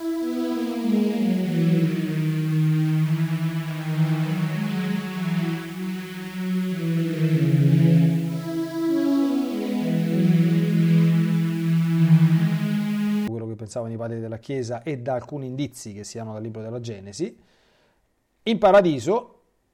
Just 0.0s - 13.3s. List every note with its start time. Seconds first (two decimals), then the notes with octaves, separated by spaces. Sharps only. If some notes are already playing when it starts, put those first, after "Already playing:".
Already playing: E4
0.20 B3
0.51 A#3
0.81 G#3
1.13 F#3
1.43 E3
1.74 D#3
2.36 D#3
2.67 D#3
2.98 E3
3.28 E3
3.60 D#3
3.91 E3
4.22 F#3
4.53 G#3
4.83 F#3
5.14 E3
5.76 F#3
6.07 F#3
6.69 E3
7.00 D#3
7.30 C#3
7.62 E3
8.24 E4
8.55 E4
8.86 C#4
9.17 B3
9.47 G#3
9.78 E3
10.09 F#3
10.40 G#3
10.71 E3
11.03 E3
11.64 E3
11.95 D#3
12.26 G#3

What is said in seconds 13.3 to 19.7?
quello che pensavano i padri della Chiesa e da alcuni indizi che siano dal libro della Genesi, in paradiso,